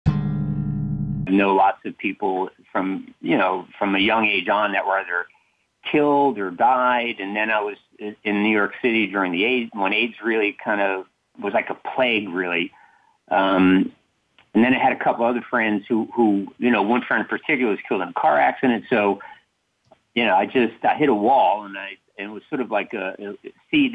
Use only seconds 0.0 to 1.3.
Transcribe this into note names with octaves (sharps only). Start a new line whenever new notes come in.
D#1 D3 G3 G#3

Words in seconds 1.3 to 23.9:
know lots of people from you know from a young age on that were either killed or died and then I was in New York City during the AIDS when AIDS really kind of was like a plague really. Um and then I had a couple other friends who who you know one friend in particular was killed in a car accident so you know, I just I hit a wall, and I and it was sort of like a see, it